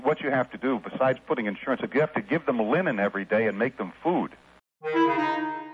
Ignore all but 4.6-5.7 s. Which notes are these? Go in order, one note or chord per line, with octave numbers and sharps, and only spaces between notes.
D#3
E4
C#3
D#4